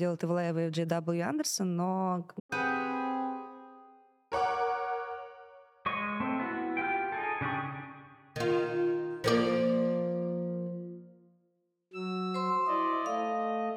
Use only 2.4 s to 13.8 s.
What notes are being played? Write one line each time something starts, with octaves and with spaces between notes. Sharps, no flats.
C4 G4 G#4 B4 F#5 G6 D#7
A#4 C#5 F#5 D6
G#3 C#5 D#5 C#6
A3 C4
B3 E4 F#4
F4 G4 G5
D#4 G#4 A4
C#3 D4 G4 G#4 C#6
D#3 F4
F3 A#3 D5
F#3 E6
C5 C6
E4 D5 D#5
A3 D#5 F5